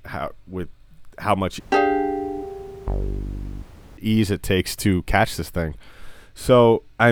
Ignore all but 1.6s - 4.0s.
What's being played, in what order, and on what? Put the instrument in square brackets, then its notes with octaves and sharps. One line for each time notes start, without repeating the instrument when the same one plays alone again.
[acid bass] D4 [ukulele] G4 G#4 F5
[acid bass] G1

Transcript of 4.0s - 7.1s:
ease it takes to catch this thing. So, I